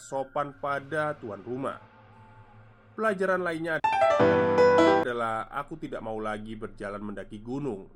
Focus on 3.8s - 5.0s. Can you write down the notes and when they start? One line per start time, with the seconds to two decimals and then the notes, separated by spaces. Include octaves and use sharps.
3.84 A5
3.92 G5
4.01 E5
4.10 D5
4.19 G2 E3 G3 B3 B4
4.58 B4
4.78 E4
4.87 G4